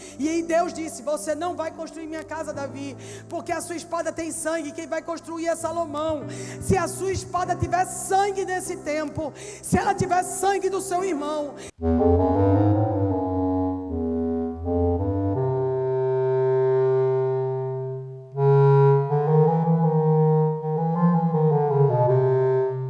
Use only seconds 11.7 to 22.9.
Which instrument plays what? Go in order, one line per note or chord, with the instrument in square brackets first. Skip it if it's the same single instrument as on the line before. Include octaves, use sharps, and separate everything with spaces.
[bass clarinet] E2
F2
F#2
G2
G#2
A2
G2
F#2
E2
F2
G2
C3
C#3
D3
D#3
E3
E3
D#3
D#3
E3
F3
E3
D#3
D3
C#3
B2
C3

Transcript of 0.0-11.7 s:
E aí Deus disse: Você não vai construir minha casa, Davi, porque a sua espada tem sangue. Quem vai construir é Salomão. Se a sua espada tiver sangue nesse tempo, se ela tiver sangue do seu irmão,